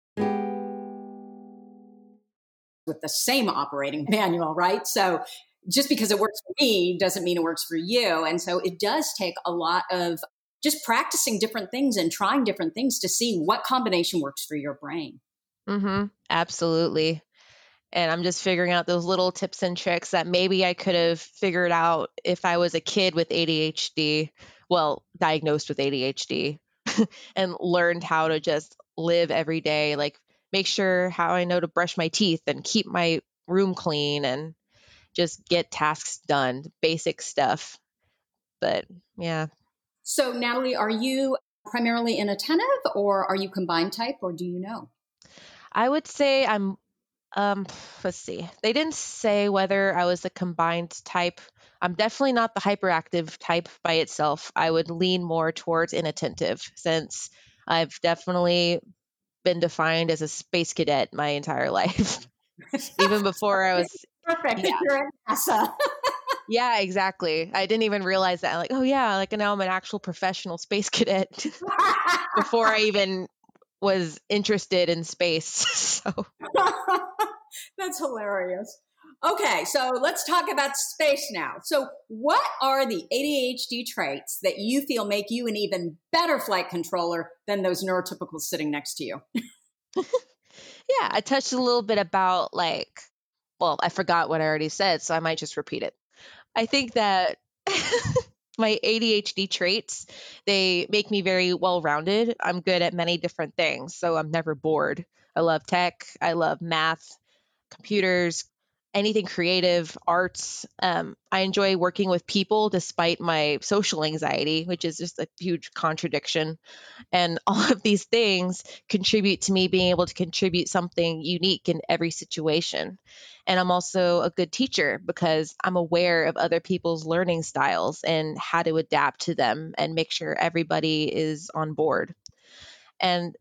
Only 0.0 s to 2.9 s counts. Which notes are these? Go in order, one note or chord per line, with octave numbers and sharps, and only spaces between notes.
G#3 B3 G4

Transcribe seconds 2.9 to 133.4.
with the same operating manual, right? So just because it works for me doesn't mean it works for you. And so it does take a lot of just practicing different things and trying different things to see what combination works for your brain. Mm-hmm. Absolutely and I'm just figuring out those little tips and tricks that maybe I could have figured out if I was a kid with ADHD, well, diagnosed with ADHD, and learned how to just live every day, like make sure how I know to brush my teeth and keep my room clean and just get tasks done, basic stuff. But yeah. So, Natalie, are you primarily inattentive or are you combined type or do you know? I would say I'm um, let's see. They didn't say whether I was a combined type. I'm definitely not the hyperactive type by itself. I would lean more towards inattentive since I've definitely been defined as a space cadet my entire life. even before I was perfect. Yeah. You're NASA. yeah, exactly. I didn't even realize that. Like, oh yeah, like now I'm an actual professional space cadet before I even was interested in space. So that's hilarious. Okay, so let's talk about space now. So, what are the ADHD traits that you feel make you an even better flight controller than those neurotypicals sitting next to you? yeah, I touched a little bit about like, well, I forgot what I already said, so I might just repeat it. I think that my ADHD traits, they make me very well rounded. I'm good at many different things, so I'm never bored. I love tech, I love math, computers, anything creative, arts. Um, I enjoy working with people despite my social anxiety, which is just a huge contradiction. And all of these things contribute to me being able to contribute something unique in every situation. And I'm also a good teacher because I'm aware of other people's learning styles and how to adapt to them and make sure everybody is on board. And